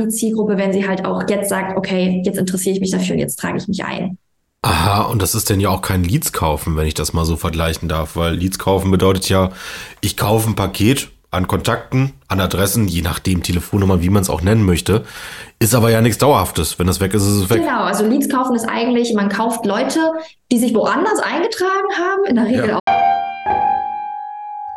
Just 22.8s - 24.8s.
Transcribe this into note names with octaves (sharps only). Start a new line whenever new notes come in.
F5 G5
G5 G#5